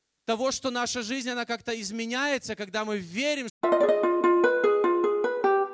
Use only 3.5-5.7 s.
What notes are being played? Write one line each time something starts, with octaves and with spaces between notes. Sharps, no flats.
F4 E5
D#5
D5
G#4
D#5
F4
F4
B4
G#4
F4
G#4
B4
G4